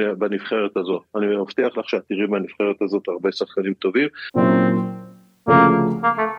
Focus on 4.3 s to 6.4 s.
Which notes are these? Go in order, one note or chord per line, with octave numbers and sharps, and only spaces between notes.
A#2 F#3 A#3 C4 C#4 E4
D2 C#3 F3 A3 A#3 C#4
A#3
A3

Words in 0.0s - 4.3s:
בנבחרת הזאת. אני מבטיח לך שאת תראי בנבחרת הזאת הרבה שחקנים טובים.